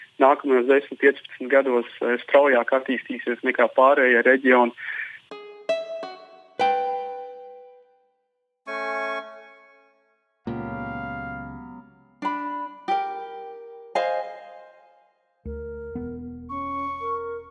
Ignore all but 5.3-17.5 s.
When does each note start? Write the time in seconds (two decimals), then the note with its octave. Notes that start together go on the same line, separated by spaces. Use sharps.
5.31 G#4
5.69 E5
6.03 F#4
6.60 B4 G5
8.67 A3 C#4 G#5 C#6
10.47 C#2 A#2 F#3 B3 G4 F5
12.22 D4 B5
12.88 G4 A#4
13.95 C5 D#5 F5 G#5
15.45 D2 A#4
15.95 E1 B3
16.49 C#4 C#6
17.01 A#4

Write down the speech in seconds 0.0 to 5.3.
nākamajos 10, 15 gados eh, straujāk attīstīsies nekā pārējie reģioni.